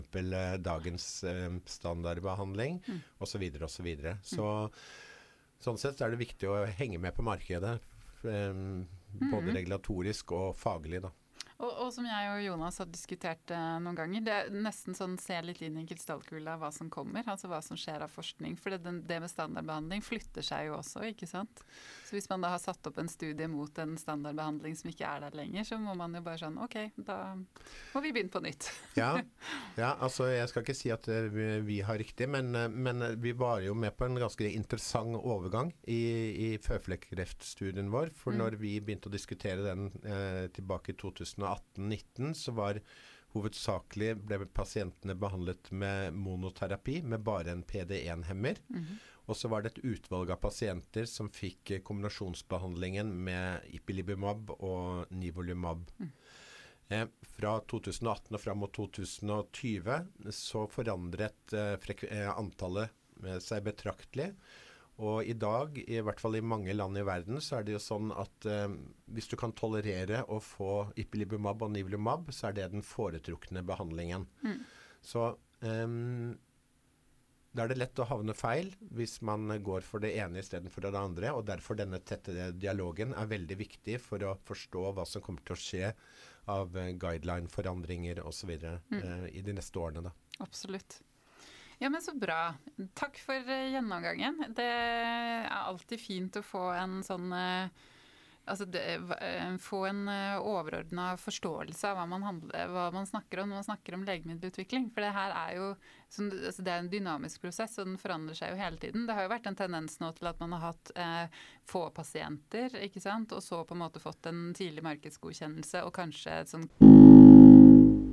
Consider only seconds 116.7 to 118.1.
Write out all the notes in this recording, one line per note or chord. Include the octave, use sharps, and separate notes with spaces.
G#1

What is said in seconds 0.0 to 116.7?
Eh, dagens standardbehandling, standardbehandling Mm. osv. og Så, videre. så sånn sett er det viktig å henge med på markedet. eh, Både Mhm. regulatorisk og faglig, da. Og, og som jeg og Jonas har diskutert eh, noen ganger, det er nesten sånn se litt inn i krystallkula hva som kommer, altså hva som skjer av forskning. For det, det med standardbehandling flytter seg jo også, ikke sant. Så hvis man da har satt opp en studie mot en standardbehandling som ikke er der lenger, så må man jo bare sånn ok, da må vi begynne på nytt. Ja, ja, altså jeg skal ikke si at eh, vi, vi har riktig, men, eh, men vi var jo med på en ganske interessant overgang i, i føflekkreftstudien vår. For Mm. når vi begynte å diskutere den eh, tilbake i 2018-19, så var hovedsakelig ble pasientene behandlet med monoterapi, med bare en PD1-hemmer. Mhm. Og så var det et utvalg av pasienter som fikk eh, kombinasjonsbehandlingen med ipilimumab og nivolumab. Eh, fra 2018 og fram mot 2020 så forandret eh, antallet seg betraktelig. Og i dag, i hvert fall i mange land i verden, så er det jo sånn at eh, hvis du kan tolerere å få ipilimumab og nivolumab, så er det den foretrukne behandlingen. Mm. Så eh, da er det lett å havne feil hvis man går for det ene istedenfor det andre. Og derfor denne tette dialogen er veldig viktig for å forstå hva som kommer til å skje av eh, guideline-forandringer osv. Mm. Eh, i de neste årene. da. Absolutt. Ja, men så bra. Takk for eh, gjennomgangen. Det er alltid fint å få en sånn eh, Altså det, eh, få en overordna forståelse av hva man, handler, hva man snakker om når man snakker om legemiddelutvikling. For det her er jo som, altså det er en dynamisk prosess, og den forandrer seg jo hele tiden. Det har jo vært en tendens nå til at man har hatt eh, få pasienter, ikke sant, og så på en måte fått en tidlig markedsgodkjennelse og kanskje et sånn